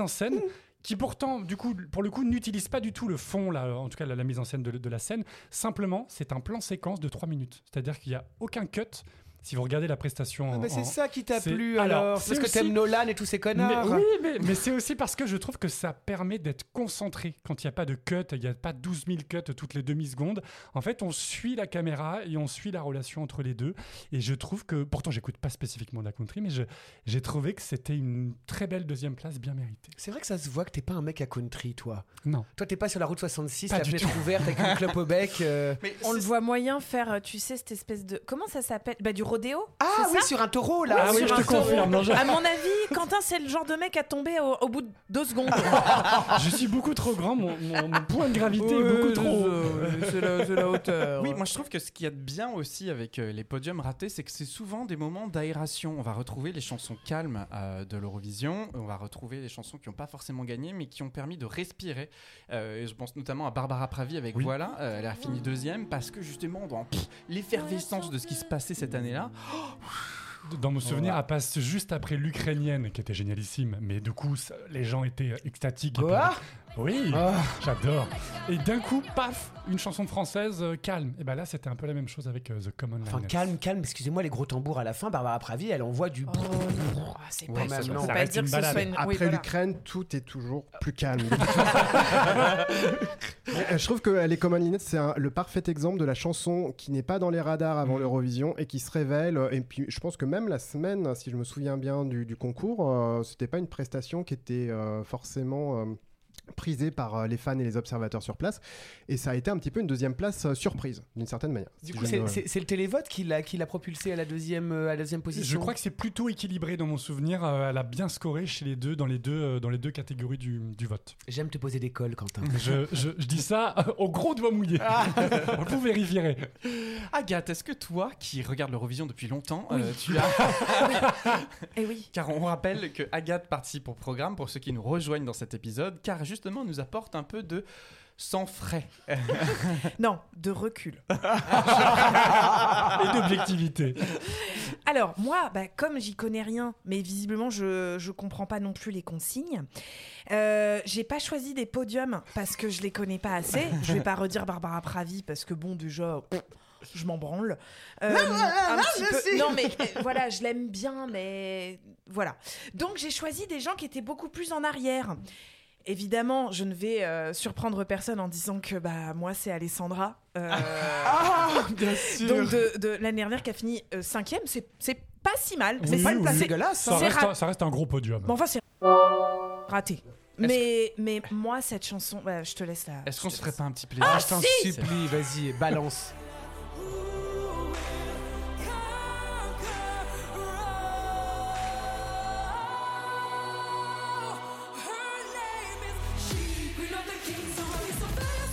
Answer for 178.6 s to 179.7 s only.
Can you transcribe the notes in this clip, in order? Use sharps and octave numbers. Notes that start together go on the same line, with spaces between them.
F#3 D5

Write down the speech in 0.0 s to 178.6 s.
en scène qui pourtant, du coup, pour le coup, n'utilise pas du tout le fond, là, en tout cas la, mise en scène de, de la scène. Simplement, c'est un plan séquence de 3 minutes. C'est-à-dire qu'il n'y a aucun cut. Si vous regardez la prestation. Ah en- bah c'est en- ça qui t'a plu alors, c'est Parce que aussi- t'aimes Nolan et tous ces mais, connards. oui, mais, mais c'est aussi parce que je trouve que ça permet d'être concentré. Quand il n'y a pas de cut, il n'y a pas 12 000 cuts toutes les demi-secondes. En fait, on suit la caméra et on suit la relation entre les deux. Et je trouve que, pourtant, j'écoute pas spécifiquement de la country, mais j'ai trouvé que c'était une très belle deuxième place bien méritée. C'est vrai que ça se voit que t'es pas un mec à country, toi. Non. Toi, t'es pas sur la route 66, Pas la fenêtre tout. ouverte avec une clope au bec. euh. On le voit moyen faire, euh, tu sais, cette espèce de. Comment ça s'appelle? Bah, du rodéo Ah c'est oui, ça sur un taureau là. Ah oui, sur je un te confirme. non, je- À mon avis, Quentin, c'est le genre de mec à tomber au, au bout de deux secondes. je suis beaucoup trop grand, mon, mon- mon point de gravité est beaucoup trop. c'est la, c'est la hauteur. Oui, moi je trouve que ce qu'il y a de bien aussi avec euh, les podiums ratés, c'est que c'est souvent des moments d'aération. On va retrouver les chansons calmes euh, de l'Eurovision, on va retrouver les chansons qui n'ont pas forcément gagné, mais qui ont permis de respirer. Euh, et je pense notamment à Barbara Pravi avec Oui. Voilà, euh, elle a fini deuxième parce que justement dans pff, l'effervescence de ce qui se passait cette année-là, Dans mon souvenir, elle passe juste après l'Ukrainienne, qui était génialissime. Mais du coup, les gens étaient euh, extatiques. Oui, Ah. j'adore. Et d'un coup, paf, une chanson française euh, calme. Et ben là, c'était un peu la même chose avec euh, The Common Enfin, Linets. calme, calme, excusez-moi, les gros tambours à la fin, Barbara Pravi, elle envoie du. Ah, c'est Ouais, pas, non. pas dire une que ce soit une. Après oui, voilà. l'Ukraine, tout est toujours plus calme. Euh, Je trouve que Les Common Linnets, c'est le parfait exemple de la chanson qui n'est pas dans les radars avant l'Eurovision et qui se révèle. Et puis, je pense que même la semaine, si je me souviens bien du, du concours, euh, c'était pas une prestation qui était euh, forcément. Prisée par euh, les fans et les observateurs sur place et ça a été un petit peu une deuxième place euh, surprise d'une certaine manière Du coup, c'est le télévote qui l'a qui l'a propulsé à la deuxième, euh, à la deuxième position. Je crois que c'est plutôt équilibré dans mon souvenir. Elle a bien scoré chez les deux dans les deux, dans les deux catégories du, du vote. J'aime te poser des cols, Quentin. Je, je- je dis ça au gros doigt mouillé. Vous vérifierez. Agathe, est-ce que toi, qui regarde l'Eurovision depuis longtemps, euh, tu as Eh oui. Car on rappelle que Agathe participe au programme pour ceux qui nous rejoignent dans cet épisode, car justement nous apporte un peu de sans frais. Non, de recul. Et d'objectivité. Alors, moi, bah, comme j'y connais rien, mais visiblement, je, je comprends pas non plus les consignes, euh, j'ai pas choisi des podiums parce que je les connais pas assez. Je vais pas redire Barbara Pravi parce que, bon, déjà. pff, Je m'en branle. Euh, Non, mais euh, voilà, je l'aime bien, mais voilà. Donc, j'ai choisi des gens qui étaient beaucoup plus en arrière. Évidemment, je ne vais euh, surprendre personne en disant que bah moi c'est Alessandra. Euh, bien sûr. donc de, de l'année dernière qui a fini euh, cinquième, c'est c'est pas si mal. c'est pas oui, oui. dégueulasse. Ça C'est reste, un- ça reste un gros podium. Bon, enfin c'est